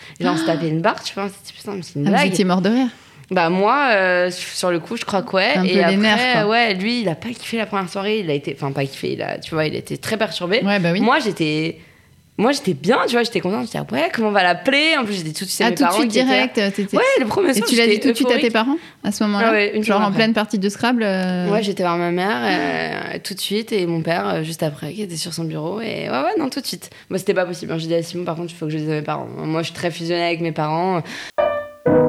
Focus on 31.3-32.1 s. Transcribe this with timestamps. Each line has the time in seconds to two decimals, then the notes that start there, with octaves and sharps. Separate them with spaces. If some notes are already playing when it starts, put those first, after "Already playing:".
31.38 D5
31.85 D#3 B3 B4